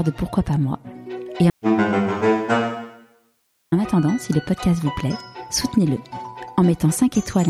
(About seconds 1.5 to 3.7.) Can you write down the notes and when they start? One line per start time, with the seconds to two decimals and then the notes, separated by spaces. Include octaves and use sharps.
1.64 A2
1.77 G#2
1.91 G2
2.06 G#2
2.20 A2
2.48 A#2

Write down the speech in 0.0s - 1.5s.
de Pourquoi pas moi. Et